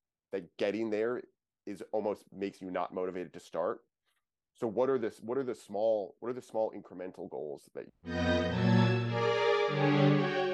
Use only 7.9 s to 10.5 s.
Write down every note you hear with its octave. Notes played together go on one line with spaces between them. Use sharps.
F2 B3 D#5 G6 A#6
A#2 F#3 A5 E6 G#6
G#4 A#4 D5 D6
D3 G3 D4 G4 G#4 C#5
F#4 C#5 G5